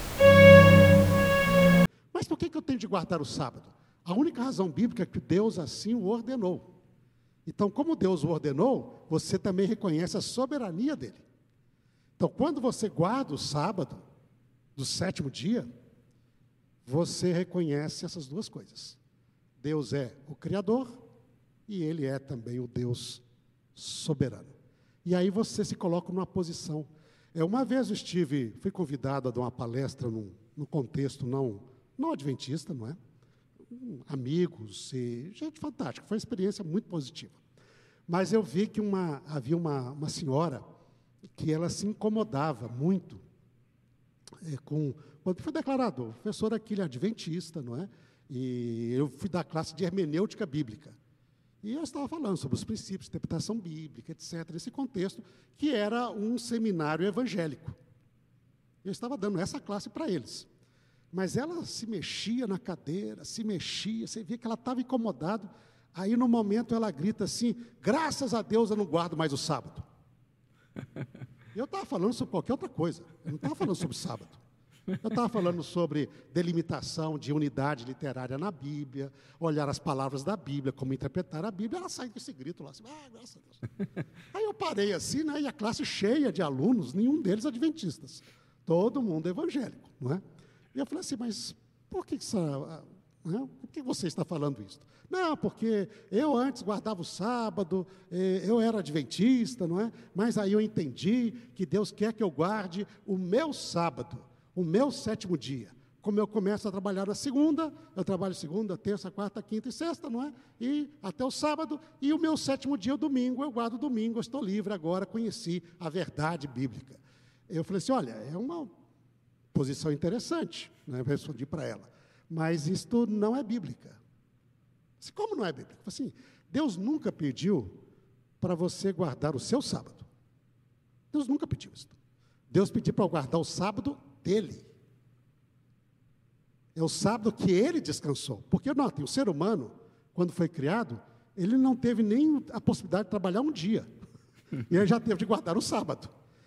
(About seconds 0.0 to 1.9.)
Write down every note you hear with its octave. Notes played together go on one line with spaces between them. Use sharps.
G2 E3 C#5
C#5
A#2 F3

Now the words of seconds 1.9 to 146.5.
Mas por que, eu tenho de guardar o sábado? A única razão bíblica é que Deus assim o ordenou. Então, como Deus o ordenou, você também reconhece a soberania dele. Então, quando você guarda o sábado, do sétimo dia, você reconhece essas duas coisas. Deus é o Criador e Ele é também o Deus soberano. E aí você se coloca numa posição. É, uma vez eu estive, fui convidado a dar uma palestra num, num contexto não, não adventista, não é? amigos e gente fantástica. Foi uma experiência muito positiva. Mas eu vi que uma, havia uma, uma senhora que ela se incomodava muito é, com quando foi declarado, professor aquele adventista, não é? E eu fui da classe de hermenêutica bíblica. E eu estava falando sobre os princípios de interpretação bíblica, etc., nesse contexto, que era um seminário evangélico. Eu estava dando essa classe para eles. Mas ela se mexia na cadeira, se mexia, você via que ela estava incomodada. Aí, no momento, ela grita assim: graças a Deus eu não guardo mais o sábado. Eu estava falando sobre qualquer outra coisa, eu não estava falando sobre sábado. Eu estava falando sobre delimitação de unidade literária na Bíblia, olhar as palavras da Bíblia, como interpretar a Bíblia. Ela sai com esse grito lá, assim, ah, graças a Deus. Aí eu parei assim, né, e a classe cheia de alunos, nenhum deles adventistas. Todo mundo evangélico, não é? E eu falei assim, mas por que, essa, né? por que você está falando isso? Não, porque eu antes guardava o sábado, eu era adventista, não é? Mas aí eu entendi que Deus quer que eu guarde o meu sábado, o meu sétimo dia. Como eu começo a trabalhar na segunda, eu trabalho segunda, terça, quarta, quinta e sexta, não é? E até o sábado, e o meu sétimo dia, o domingo, eu guardo o domingo, eu estou livre agora, conheci a verdade bíblica. Eu falei assim: olha, é uma Posição interessante, né? respondi para ela. Mas isto não é bíblica. Como não é bíblica? Assim, Deus nunca pediu para você guardar o seu sábado. Deus nunca pediu isso. Deus pediu para guardar o sábado dele. É o sábado que ele descansou. Porque, notem, o ser humano, quando foi criado, ele não teve nem a possibilidade de trabalhar um dia. E ele já teve de guardar o sábado.